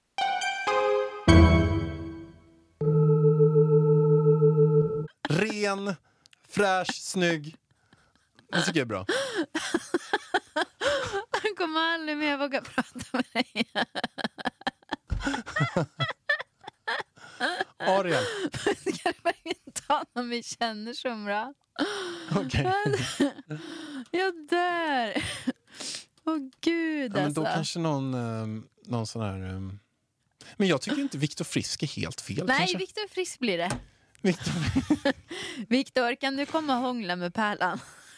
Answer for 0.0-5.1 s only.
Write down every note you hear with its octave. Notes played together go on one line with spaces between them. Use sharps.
F#5 G5
G6 D7
G#4 C5 D#6
G1 E2 E4 C#6 G6 C#7
D#3 A4